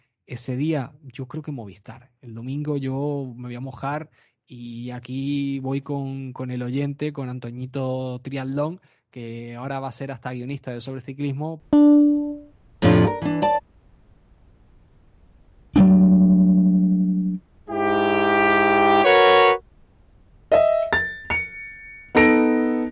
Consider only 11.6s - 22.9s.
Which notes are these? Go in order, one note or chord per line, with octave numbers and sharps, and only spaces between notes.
D4
F2 A2 C3 F3 D4 F4
A#4
E3 D4
D5 A5
F#3 G3 A3 D4
G#2 E4 G4
F#4 A#4 B4 C#5
D#5 E5
A6
C#7
B3 D#4 A4 A#6 D7